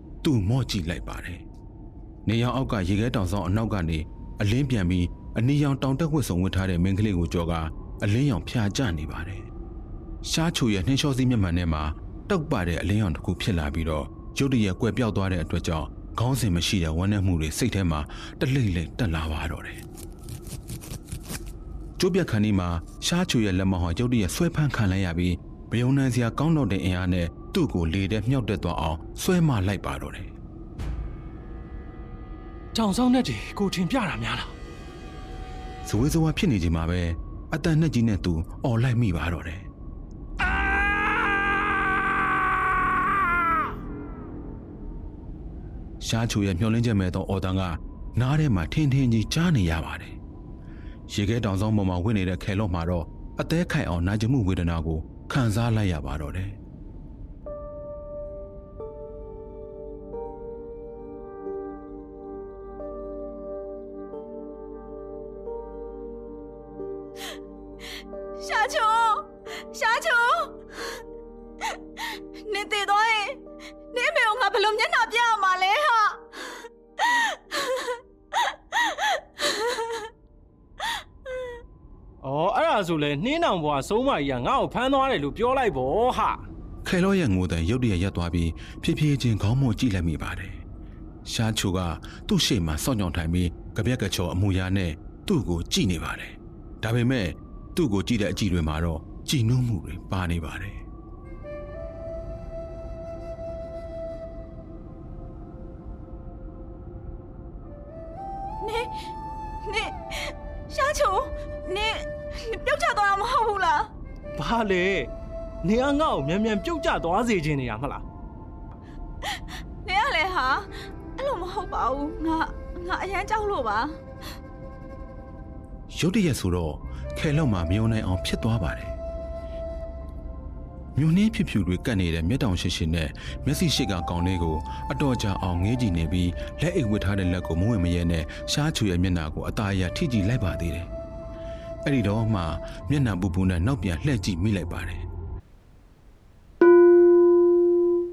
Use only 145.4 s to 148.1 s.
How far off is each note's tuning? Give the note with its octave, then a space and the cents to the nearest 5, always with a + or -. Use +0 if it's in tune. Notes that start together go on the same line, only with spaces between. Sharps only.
F4 +0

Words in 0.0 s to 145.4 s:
သူ့မော့ကြည့်လိုက်ပါတယ်နေရောင်အောက်ကရေခဲတောင်ဆောင်အနောက်ကနေအလင်းပြန်ပြီးအနီရောင်တောင်တက်ဝတ်စုံဝတ်ထားတဲ့မင်းကလေးကိုကြော်ကအလင်းရောင်ဖျာကျနေပါတယ်ရှားချိုရဲ့နှင်းလျှောစီးမျက်မှန်ထဲမှာတောက်ပတဲ့အလင်းရောင်တစ်ခုဖြစ်လာပြီးတော့ရုတ်တရက်ကွယ်ပြောက်သွားတဲ့အတွက်ကြောင့်ခေါင်းစဉ်မရှိတဲ့ဝမ်းနည်းမှုတွေစိတ်ထဲမှာတလိမ့်လိမ့်တက်လာပါတော့တယ်ကျိုးပြက်ခန်းဒီမှာရှားချူရဲ့လက်မဟောရုတ်တရက်ဆွဲဖမ်းခံလိုက်ရပြီးမယုံနိုင်စရာကောင်းတော့တဲ့အင်အားနဲ့ သူ့ကိုလေထဲမြှောက်တက်သွားအောင်ဆွဲမလိုက်ပါတော့တယ်တောင်ဆောင်နဲ့တီကိုထင်ပြတာများလား။ဇဝေဇဝါဖြစ်နေချိန်မှာပဲအတန်နဲ့ကြီးနဲ့သူអော်လိုက်မိပါတော့တယ်။ရှားချူရဲ့မျောလင်းချက်မဲ့သောအော်တန်ကနားထဲမှာထင်းထင်းကြီးကြားနေရပါတယ်။ရေခဲတောင်ဆောင်ပေါ်မှာဝင်နေတဲ့ခဲလော့မှာတော့အသေးခိုင်အောင်နာကျင်မှုဝေဒနာကိုခံစားလိုက်ရပါတော့တယ်။ဆိုလဲနှင်းနောင်ဘွားဆုံးမကြီးကငါ့ကိုဖမ်းသွားတယ်လို့ပြောလိုက်ပေါ့ဟာခဲလောရဲ့ငိုတဲ့ရုတ်တရက်ရက်သွားပြီးဖြည်းဖြည်းချင်းခေါင်းမွန်ကြည့်လိုက်မိပါတယ်။ရှားချိုကသူ့ရှေ့မှာစောင့်ကြောင်ထိုင်ပြီးကြပြက်ကချော်အမူအရာနဲ့သူ့ကိုကြည့်နေပါတယ်။ဒါပေမဲ့သူ့ကိုကြည့်တဲ့အကြည့်တွေမှာတော့ကြည်နူးမှုတွေပါနေပါတယ်လဲ။နေကငါ့ကိုမြန်မြန်ပြုတ်ကျသွားစေခြင်းနေရမလားနေရလဲဟာအဲ့လိုမဟုတ်ပါဘူးငါငါအရန်ကြောက်လို့ပါ။ရုတ်တရက်ဆိုတော့ခဲလောမှာမယုံနိုင်အောင်ဖြစ်သွားပါတယ်။မြူနှင်းဖြူဖြူတွေကတ်နေတဲ့မျက်တောင်ရှိရှိနဲ့မျက်စိရှိကကောင်လေးကိုအတော်ကြာအောင်ငေးကြည့်နေပြီးလက်အိတ်ဝတ်ထားတဲ့လက်ကိုမဝင်မရဲနဲ့ရှားချူရဲ့မျက်နှာကိုအသားအရထိကြည့်လိုက်ပါသေးတယ်။အဲ့ဒီတော့မှမျက်နှာပူပူနဲ့နောက်ပြန်လှည့်ကြည့်မိလိုက်ပါတယ်။